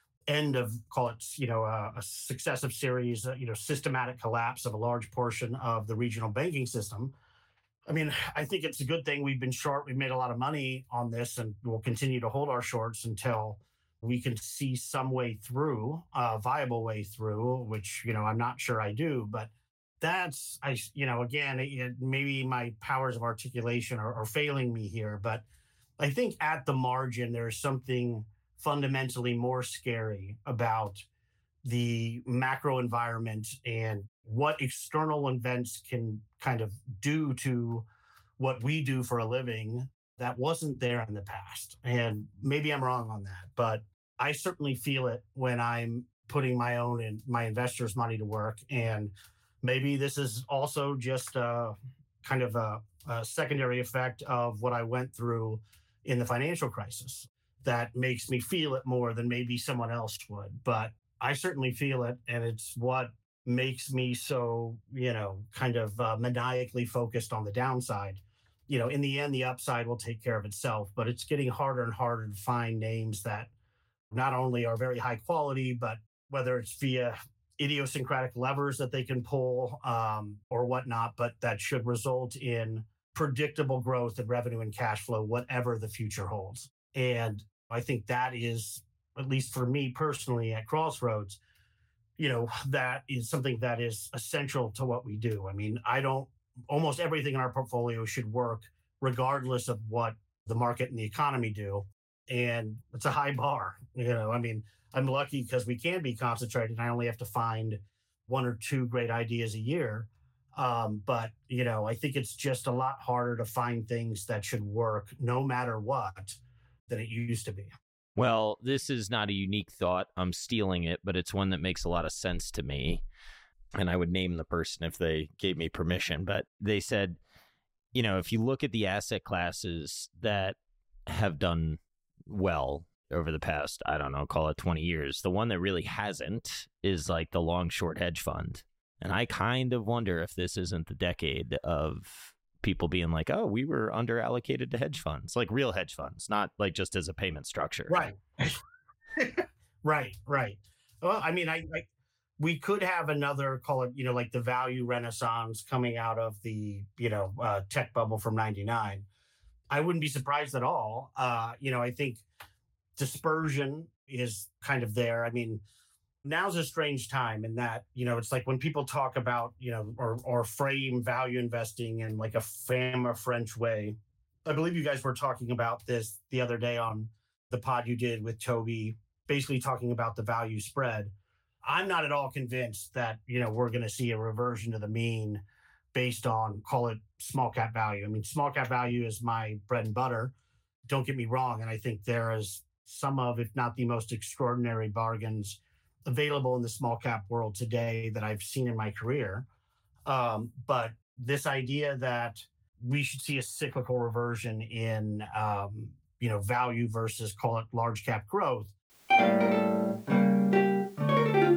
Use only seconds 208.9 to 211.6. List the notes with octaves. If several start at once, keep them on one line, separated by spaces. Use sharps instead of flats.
G5
A2 G3 A#3 F5
A#4
A4
C#3 G3 A#3
G4
D3 A3
C#5
A#4
A4
G4
F4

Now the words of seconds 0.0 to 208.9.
end of call it you know a, a successive series uh, you know systematic collapse of a large portion of the regional banking system i mean i think it's a good thing we've been short. We've made a lot of money on this and we'll continue to hold our shorts until we can see some way through a viable way through which you know i'm not sure i do but that's i you know again it, maybe my powers of articulation are, are failing me here but i think at the margin there's something fundamentally more scary about the macro environment and what external events can kind of do to what we do for a living that wasn't there in the past. And maybe I'm wrong on that, but I certainly feel it when I'm putting my own and my investors' money to work. And maybe this is also just a kind of a, a secondary effect of what I went through in the financial crisis that makes me feel it more than maybe someone else would. But I certainly feel it. And it's what makes me so, you know, kind of uh, maniacally focused on the downside. You know, in the end, the upside will take care of itself, but it's getting harder and harder to find names that not only are very high quality, but whether it's via idiosyncratic levers that they can pull um, or whatnot, but that should result in predictable growth in revenue and cash flow, whatever the future holds. And I think that is, at least for me personally at Crossroads, you know, that is something that is essential to what we do. I mean, I don't, almost everything in our portfolio should work regardless of what the market and the economy do. And it's a high bar. You know, I mean, I'm lucky because we can be concentrated. I only have to find one or two great ideas a year. Um, but, you know, I think it's just a lot harder to find things that should work no matter what than it used to be. Well, this is not a unique thought. I'm stealing it, but it's one that makes a lot of sense to me. And I would name the person if they gave me permission. But they said, you know, if you look at the asset classes that have done well over the past, I don't know, call it 20 years, the one that really hasn't is like the long short hedge fund. And I kind of wonder if this isn't the decade of people being like, "Oh, we were under allocated to hedge funds, like real hedge funds, not like just as a payment structure." Right. right. Right. Well, I mean, I, I we could have another call it, you know, like the value renaissance coming out of the, you know, uh, tech bubble from 99. I wouldn't be surprised at all. Uh, you know, I think dispersion is kind of there. I mean, now's a strange time in that you know it's like when people talk about you know or or frame value investing in like a fama french way. I believe you guys were talking about this the other day on the pod you did with toby basically talking about the value spread. I'm not at all convinced that you know we're going to see a reversion to the mean based on call it small cap value. I mean small cap value is my bread and butter. Don't get me wrong and i think there is some of if not the most extraordinary bargains available in the small cap world today that I've seen in my career. Um, but this idea that we should see a cyclical reversion in um, you know value versus call it large cap growth